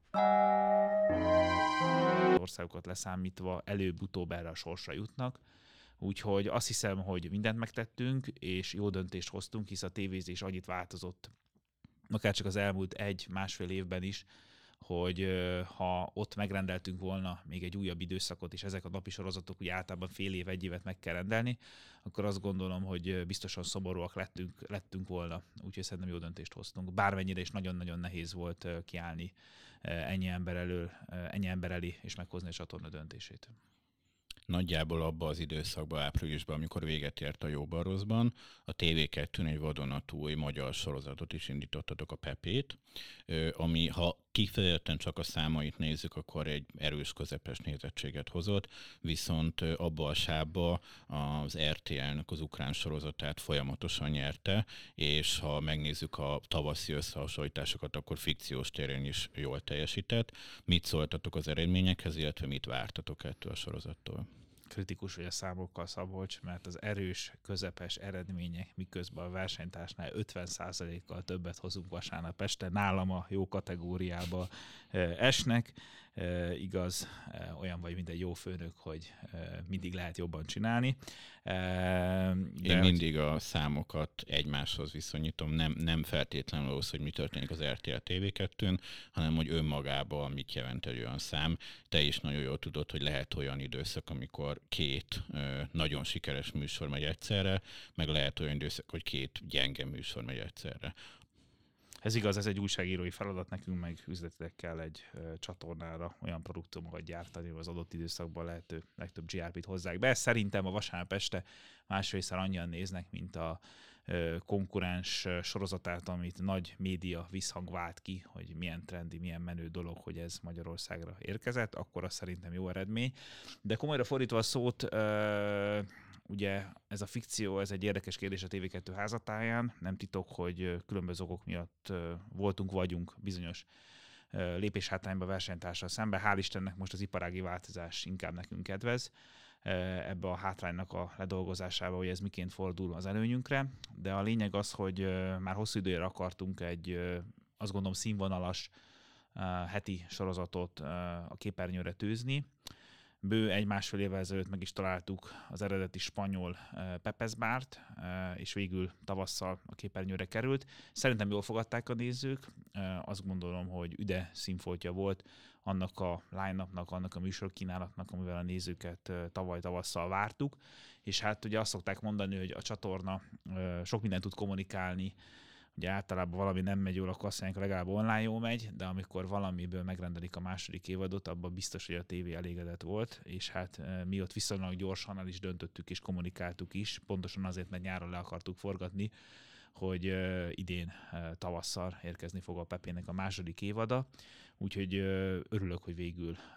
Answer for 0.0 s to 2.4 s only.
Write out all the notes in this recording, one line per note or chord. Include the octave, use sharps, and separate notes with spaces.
G3 D#5 F#5 G#5 E6
F2 D#4 G5 B5 C6
F#2 E3 C4 F#4 C5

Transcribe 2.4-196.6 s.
országokat leszámítva előbb-utóbb erre a sorsra jutnak, Úgyhogy azt hiszem, hogy mindent megtettünk, és jó döntést hoztunk, hisz a tévézés annyit változott, akár csak az elmúlt egy-másfél évben is, hogy ha ott megrendeltünk volna még egy újabb időszakot, és ezek a napi sorozatok ugye általában fél év, egy évet meg kell rendelni, akkor azt gondolom, hogy biztosan szomorúak lettünk, lettünk volna. Úgyhogy szerintem jó döntést hoztunk. Bármennyire is nagyon-nagyon nehéz volt kiállni ennyi ember elől, ennyi ember elé, és meghozni a csatorna döntését nagyjából abban az időszakban, áprilisban, amikor véget ért a Jóbarozban, a TV2-n egy vadonatúj magyar sorozatot is indítottatok a Pepét, ami ha kifejezetten csak a számait nézzük, akkor egy erős közepes nézettséget hozott, viszont abba a sábba az RTL-nek az ukrán sorozatát folyamatosan nyerte, és ha megnézzük a tavaszi összehasonlításokat, akkor fikciós téren is jól teljesített. Mit szóltatok az eredményekhez, illetve mit vártatok ettől a sorozattól? Kritikus vagy a számokkal Szabolcs, mert az erős, közepes eredmények, miközben a versenytársnál 50%-kal többet hozunk vasárnap este, nálam a jó kategóriába esnek. Igaz, olyan vagy, mint egy jó főnök, hogy mindig lehet jobban csinálni. De Én mindig a számokat egymáshoz viszonyítom, nem, nem feltétlenül az, hogy mi történik az RTL TV2-n, hanem hogy önmagában mit jelent egy olyan szám. Te is nagyon jól tudod, hogy lehet olyan időszak, amikor két nagyon sikeres műsor megy egyszerre, meg lehet olyan időszak, hogy két gyenge műsor megy egyszerre. Ez igaz, ez egy újságírói feladat, nekünk meg üzletileg kell egy csatornára olyan produktumokat gyártani, hogy az adott időszakban lehető legtöbb GRP-t hozzák be. Szerintem a vasárnap este másrészt annyian néznek, mint a konkurens sorozatát, amit nagy média visszhang vált ki, hogy milyen trendi, milyen menő dolog, hogy ez Magyarországra érkezett, akkor az szerintem jó eredmény. De komolyra fordítva a szót, Ugye ez a fikció, ez egy érdekes kérdés a TV2 házatáján. Nem titok, hogy különböző okok miatt voltunk, vagyunk bizonyos lépés hátrányba versenytársal szembe. Hál' Istennek most az iparági változás inkább nekünk kedvez ebbe a hátránynak a ledolgozásába, hogy ez miként fordul az előnyünkre, de a lényeg az, hogy már hosszú időre akartunk egy, azt gondolom, színvonalas heti sorozatot a képernyőre tűzni, bő egy-másfél évvel ezelőtt meg is találtuk az eredeti spanyol eh, Pepesbárt, eh, és végül tavasszal a képernyőre került. Szerintem jól fogadták a nézők, eh, azt gondolom, hogy üde színfoltja volt annak a line annak a műsorkínálatnak, amivel a nézőket tavaly tavasszal vártuk, és hát ugye azt szokták mondani, hogy a csatorna sok mindent tud kommunikálni, Ugye általában valami nem megy jól, akkor azt mondják, legalább online jól megy, de amikor valamiből megrendelik a második évadot, abban biztos, hogy a tévé elégedett volt, és hát eh, mi ott viszonylag gyorsan el is döntöttük és kommunikáltuk is, pontosan azért, mert nyáron le akartuk forgatni, hogy uh, idén uh, tavasszal érkezni fog a Pepének a második évada, úgyhogy örülök, hogy végül